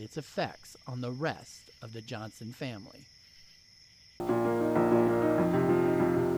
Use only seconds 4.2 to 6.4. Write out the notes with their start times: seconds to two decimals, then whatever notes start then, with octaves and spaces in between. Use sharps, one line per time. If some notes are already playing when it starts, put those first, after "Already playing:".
Already playing: A#1
4.29 A#2
4.45 A#3
4.60 D#4
4.76 A#1
4.91 A#2
5.07 A#3
5.22 D#4
5.38 F2
5.53 C3
5.69 F3
5.84 D#4
6.00 F2
6.16 C3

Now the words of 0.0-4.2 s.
its effects on the rest of the Johnson family.